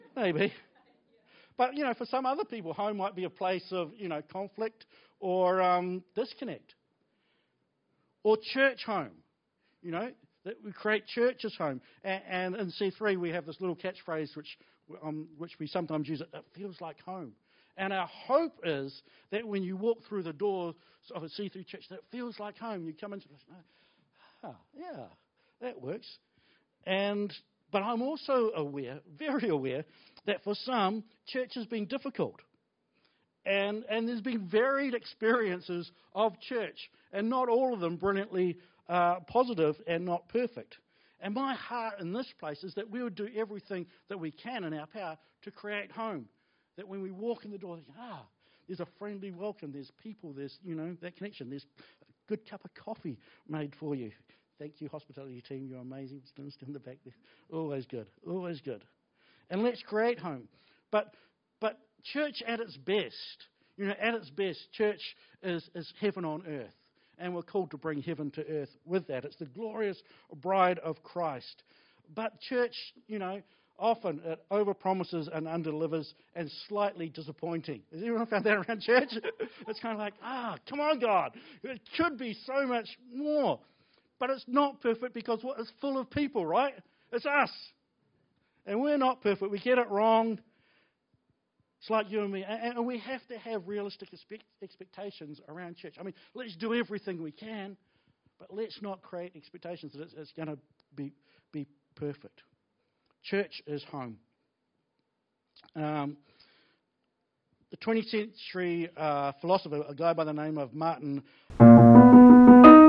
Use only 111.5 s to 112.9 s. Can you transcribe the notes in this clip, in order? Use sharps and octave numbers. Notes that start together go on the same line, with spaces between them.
A#2
A#2
B3
B3
B3
B3
D#4 D#6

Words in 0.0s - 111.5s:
Maybe. But, you know, for some other people, home might be a place of, you know, conflict or um, disconnect. Or church home. You know, that we create church as home. And, and in C3, we have this little catchphrase which, um, which we sometimes use. It feels like home. And our hope is that when you walk through the doors of a C3 church, that feels like home. You come into this, ah, yeah, that works. And but I'm also aware, very aware, that for some, church has been difficult. And, and there's been varied experiences of church, and not all of them brilliantly uh, positive and not perfect. And my heart in this place is that we would do everything that we can in our power to create home. That when we walk in the door, ah, there's a friendly welcome, there's people, there's, you know, that connection, there's a good cup of coffee made for you. Thank you, hospitality team. You're amazing. Stand in the back there. Always good. Always good. And let's create home. But, but church at its best, you know, at its best, church is, is heaven on earth. And we're called to bring heaven to earth with that. It's the glorious bride of Christ. But church, you know, often it overpromises and underdelivers and slightly disappointing. Has anyone found that around church? it's kind of like, ah, come on, God. It could be so much more. But it's not perfect because it's full of people, right? It's us. And we're not perfect. We get it wrong. It's like you and me. And we have to have realistic expectations around church. I mean, let's do everything we can, but let's not create expectations that it's, going to be, be perfect. Church is home. Um, the 20th century uh, philosopher, a guy by the name of Martin